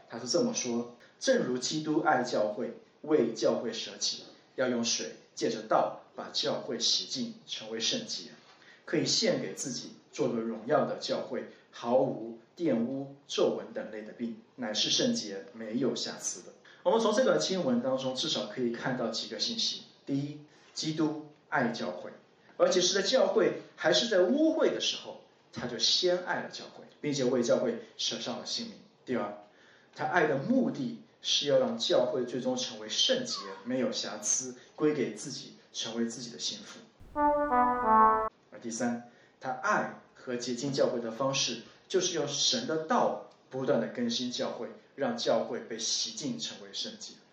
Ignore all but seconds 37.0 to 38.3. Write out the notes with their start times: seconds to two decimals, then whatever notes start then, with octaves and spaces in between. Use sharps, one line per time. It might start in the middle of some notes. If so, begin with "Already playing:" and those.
37.17 D4
37.51 B3
37.84 A3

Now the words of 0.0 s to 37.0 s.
他是这么说：正如基督爱教会，为教会舍己，要用水借着道把教会洗净，成为圣洁。可以献给自己，做个荣耀的教会，毫无玷污、皱纹等类的病，乃是圣洁、没有瑕疵的。我们从这段经文当中，至少可以看到几个信息：第一，基督爱教会，而且是在教会还是在污秽的时候，他就先爱了教会，并且为教会舍上了性命；第二，他爱的目的是要让教会最终成为圣洁、没有瑕疵，归给自己，成为自己的心腹；